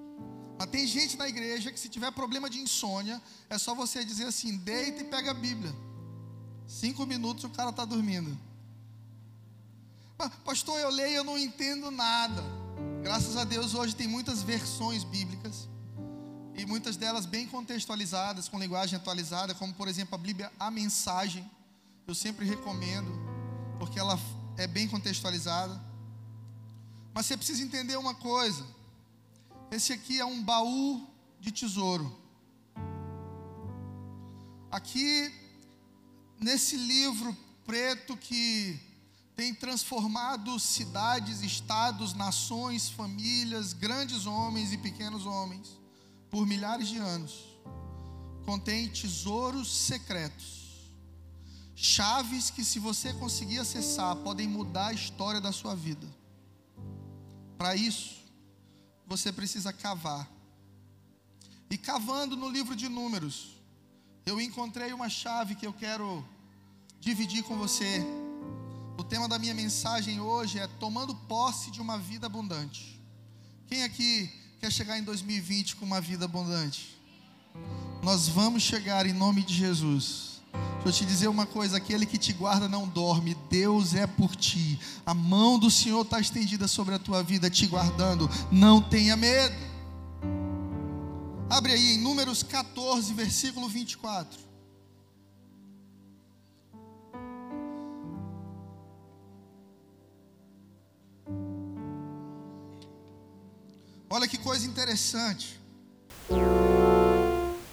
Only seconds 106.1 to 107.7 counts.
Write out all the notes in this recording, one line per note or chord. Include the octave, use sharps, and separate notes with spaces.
C2 B2 F#3 F4 F#4 A4